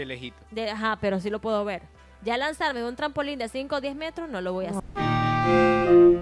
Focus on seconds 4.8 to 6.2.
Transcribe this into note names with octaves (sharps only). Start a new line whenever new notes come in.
A#2 D#3 D#4 G4
A3 F4 C5
F3 F4 D#5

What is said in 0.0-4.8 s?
De lejito. De- ajá, pero sí lo puedo ver. Ya lanzarme de un trampolín de 5 o 10 metros no lo voy a No,